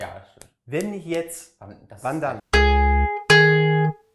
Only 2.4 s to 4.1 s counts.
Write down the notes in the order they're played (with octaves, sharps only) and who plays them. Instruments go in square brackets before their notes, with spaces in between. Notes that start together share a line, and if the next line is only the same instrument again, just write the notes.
[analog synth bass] C#2 [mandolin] G#4
[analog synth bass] D#3 [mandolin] G#4